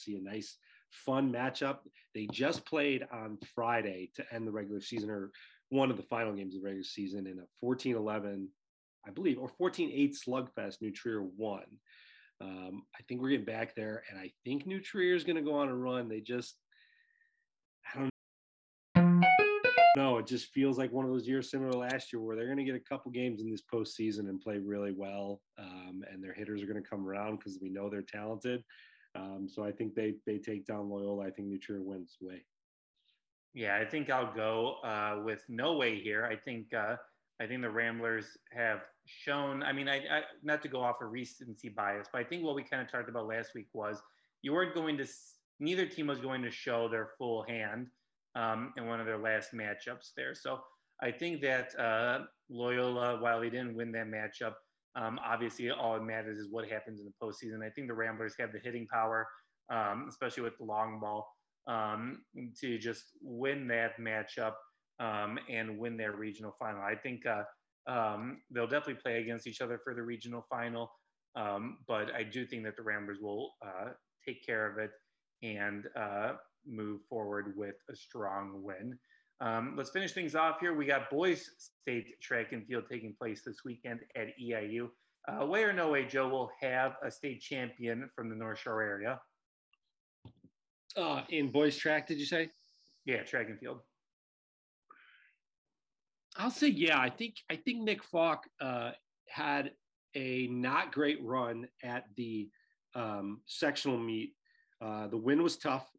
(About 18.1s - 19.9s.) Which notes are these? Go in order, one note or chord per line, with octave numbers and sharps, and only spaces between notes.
F3
F#5
G#4
B4
F5